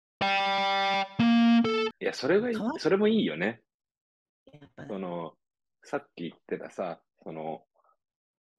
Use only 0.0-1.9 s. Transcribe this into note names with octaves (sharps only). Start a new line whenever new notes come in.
D5 G5
A#3
A4